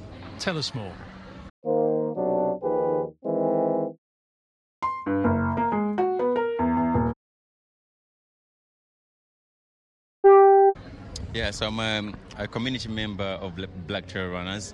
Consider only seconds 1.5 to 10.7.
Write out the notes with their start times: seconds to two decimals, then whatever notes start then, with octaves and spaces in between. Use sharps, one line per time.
1.66 D#3 A#3 C5
2.16 B1 C3 F#3 D4
2.63 D#2 D#3 F3 G4 G#4 B4
3.25 D#3 E3 G#3 C4
4.82 C6
5.06 G2
5.24 F#1
5.57 A#3
5.72 G#3
5.98 F#4
6.19 B3
6.36 A#4
6.59 E2
6.77 E2
6.94 D#1
10.24 G4